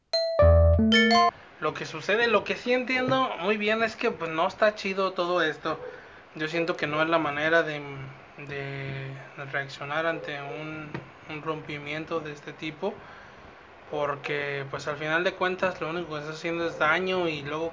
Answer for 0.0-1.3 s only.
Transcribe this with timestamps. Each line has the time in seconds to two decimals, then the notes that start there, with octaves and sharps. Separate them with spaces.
0.13 E5
0.39 E2 D5
0.79 A3
0.92 A#4 A6 C#7
1.11 F5 C6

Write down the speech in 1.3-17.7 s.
lo que sucede, lo que sí entiendo muy bien es que pues no está chido todo esto. Yo siento que no es la manera de, de reaccionar ante un, un rompimiento de este tipo porque pues al final de cuentas lo único que estás haciendo es daño y luego